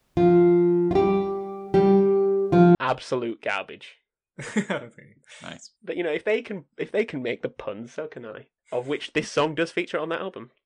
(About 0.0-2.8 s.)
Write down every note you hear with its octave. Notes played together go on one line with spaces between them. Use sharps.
F3 F4
F4
G3 G4
G3 G4
F3 F4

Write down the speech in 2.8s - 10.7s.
Absolute garbage. nice. But you know, if they can, if they can make the puns, so can I. Of which this song does feature on that album.